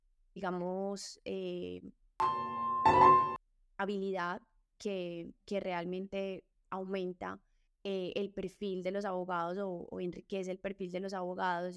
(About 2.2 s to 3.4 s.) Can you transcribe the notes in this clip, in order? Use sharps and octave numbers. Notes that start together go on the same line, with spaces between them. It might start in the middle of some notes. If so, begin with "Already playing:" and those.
Already playing: A5 C6
A5
B5
A5 C6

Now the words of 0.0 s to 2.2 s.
digamos, eh,